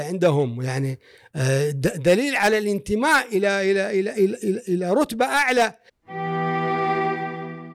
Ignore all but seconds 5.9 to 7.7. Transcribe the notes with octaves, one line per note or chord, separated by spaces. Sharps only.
E3 B3 G4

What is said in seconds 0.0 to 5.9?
عندهم. يعني آه، دليل على الانتماء إلى إلى إلى إلى, إلى رتبة أعلى